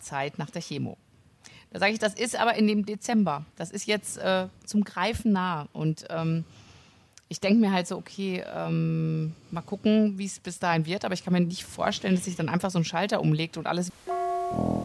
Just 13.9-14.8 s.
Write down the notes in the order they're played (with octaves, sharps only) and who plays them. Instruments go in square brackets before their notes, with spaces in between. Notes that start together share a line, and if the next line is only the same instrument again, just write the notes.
[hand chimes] F#4 F5 C#6
[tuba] E1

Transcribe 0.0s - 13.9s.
Zeit nach der Chemo. Da sage ich, das ist aber in dem Dezember. Das ist jetzt äh, zum Greifen nah. Und ähm, ich denke mir halt so, okay, ähm, mal gucken, wie es bis dahin wird, aber ich kann mir nicht vorstellen, dass sich dann einfach so ein Schalter umlegt und alles